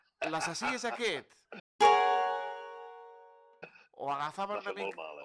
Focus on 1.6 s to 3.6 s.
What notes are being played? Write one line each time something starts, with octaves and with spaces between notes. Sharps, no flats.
G#4 A#4 C#5 F#5